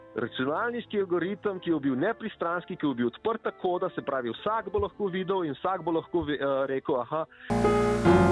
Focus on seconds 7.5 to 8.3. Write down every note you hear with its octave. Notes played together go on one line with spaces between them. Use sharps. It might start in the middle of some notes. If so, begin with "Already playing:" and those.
Already playing: A#1 A#2 G#3
G#4
G#1 F#2 F3 F4